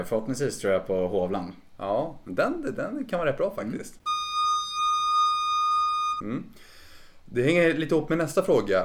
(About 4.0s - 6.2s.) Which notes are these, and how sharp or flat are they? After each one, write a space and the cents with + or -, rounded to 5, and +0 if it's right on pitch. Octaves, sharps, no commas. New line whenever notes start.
D#6 -20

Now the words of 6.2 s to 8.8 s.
Mm. Det hänger lite ihop med nästa fråga.